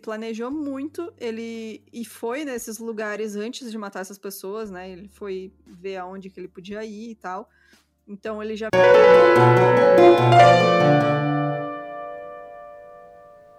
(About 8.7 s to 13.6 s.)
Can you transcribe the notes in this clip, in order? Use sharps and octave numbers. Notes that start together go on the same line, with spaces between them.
F#3 C#5
B4
C#4 A4
B4
F4
B2
F#3
C#4
F4
B2
F5
F3 D5
A3
D3
D3